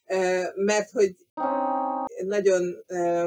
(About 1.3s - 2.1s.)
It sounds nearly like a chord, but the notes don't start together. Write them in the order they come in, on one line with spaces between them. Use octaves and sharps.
D#4 C4 C#4